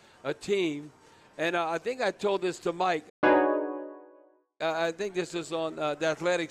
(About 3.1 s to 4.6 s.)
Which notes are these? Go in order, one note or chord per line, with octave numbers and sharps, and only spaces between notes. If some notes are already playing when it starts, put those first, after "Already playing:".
D4 D#4 F#4 G#4 B4 C#5